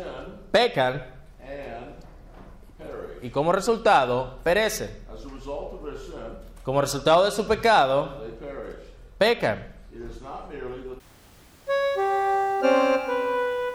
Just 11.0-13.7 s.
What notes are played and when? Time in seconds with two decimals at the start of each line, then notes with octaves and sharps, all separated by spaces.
11.69 C#5
11.97 G4
12.62 C4 C#4 C5 D5 F6
13.08 B4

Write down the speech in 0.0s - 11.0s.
pecan y como resultado perecen. As a result of their sin, Como resultado de su pecado, they perish. pecan.